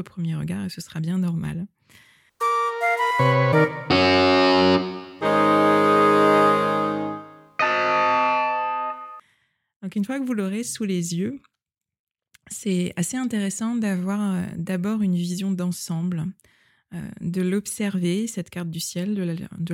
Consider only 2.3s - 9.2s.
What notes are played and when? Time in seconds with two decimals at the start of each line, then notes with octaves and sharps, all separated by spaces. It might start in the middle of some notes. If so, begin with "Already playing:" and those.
2.41 A#4 D6
2.81 F5
2.98 B5
3.19 C3 B4 C#5
3.53 D#3 A#4 D5
3.91 C#4 F#4
5.22 G#2 D#3 G#3 C#4 D#4 G#4
7.61 D#5 A5